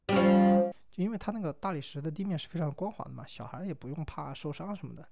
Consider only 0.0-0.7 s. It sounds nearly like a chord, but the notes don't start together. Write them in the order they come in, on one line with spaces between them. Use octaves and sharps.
G3 C#4 F3